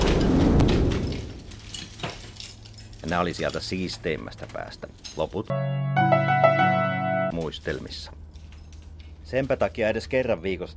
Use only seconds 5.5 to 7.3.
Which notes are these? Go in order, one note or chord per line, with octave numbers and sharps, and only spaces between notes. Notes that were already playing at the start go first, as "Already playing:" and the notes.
Already playing: C#3 F#3 C#4 C#5 E5
A2 F#3 C#4 E4 F#5
E5
F#5
E5
A2 F#3 C#4 E4 F#5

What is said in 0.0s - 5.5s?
nämä oli sieltä siisteimmästä päästä, loput